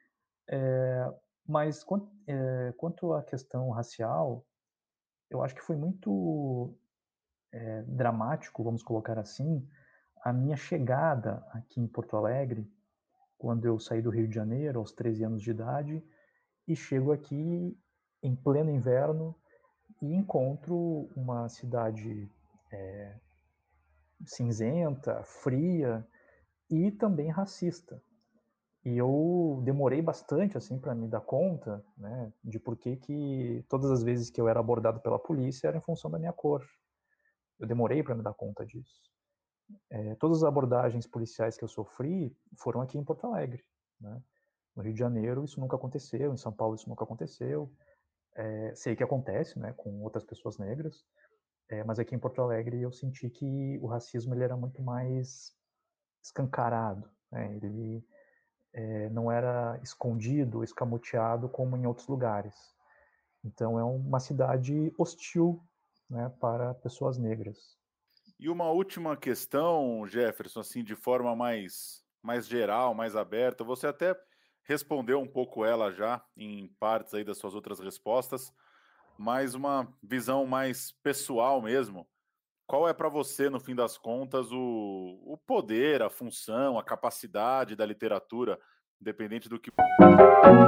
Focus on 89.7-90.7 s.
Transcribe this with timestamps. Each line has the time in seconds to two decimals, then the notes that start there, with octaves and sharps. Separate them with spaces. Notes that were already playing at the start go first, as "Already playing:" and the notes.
89.79 F#5
89.99 G2 F3 C5 D#5 F#5 E6
90.18 G4 G#4 C5 D#5 F5 G5
90.43 B2 F#3 A#3 C#5 G#5 E6